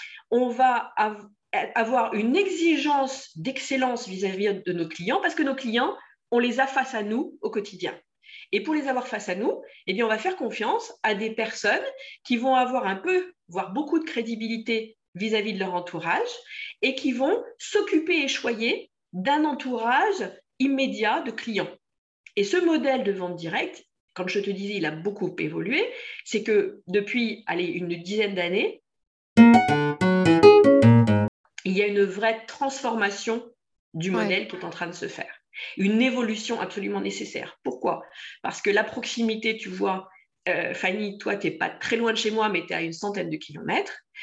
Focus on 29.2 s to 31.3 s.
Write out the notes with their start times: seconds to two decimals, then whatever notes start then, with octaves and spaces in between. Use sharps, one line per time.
29.37 A#3
29.54 F#5
29.68 D3
30.01 F#3
30.25 E3
30.43 G#4
30.64 C#4
30.82 A#2
31.07 G#2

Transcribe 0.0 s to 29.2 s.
on va avoir une exigence d'excellence vis-à-vis de nos clients, parce que nos clients, on les a face à nous au quotidien. Et pour les avoir face à nous, eh bien, on va faire confiance à des personnes qui vont avoir un peu, voire beaucoup de crédibilité vis-à-vis de leur entourage et qui vont s'occuper et choyer d'un entourage immédiat de clients. Et ce modèle de vente directe, comme je te disais, il a beaucoup évolué, c'est que depuis allez, une dizaine d'années,